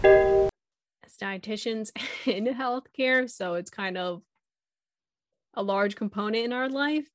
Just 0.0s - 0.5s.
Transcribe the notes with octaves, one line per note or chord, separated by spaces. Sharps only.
G4 A#4 D#5 G5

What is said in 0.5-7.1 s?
as dietitians in healthcare. So it's kind of a large component in our life.